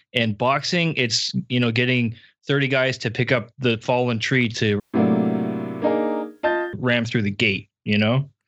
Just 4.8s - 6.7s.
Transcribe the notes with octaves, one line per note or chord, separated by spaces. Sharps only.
A2 C3 F#3 A3 A#3 D4
A#3 D4 D#4 G#4 A#4
F4 D#5 A5 G6 A6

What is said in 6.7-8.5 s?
ram through the gate. You know,